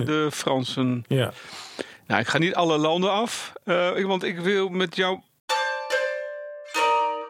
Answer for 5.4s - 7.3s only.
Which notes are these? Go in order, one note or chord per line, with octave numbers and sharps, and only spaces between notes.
C5 D5 A5 D6
C5 D5
D#4 A#4 C#5 D5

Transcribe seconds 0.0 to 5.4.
de Fransen. ja. Nou, ik ga niet alle landen af, want ik wil met jouw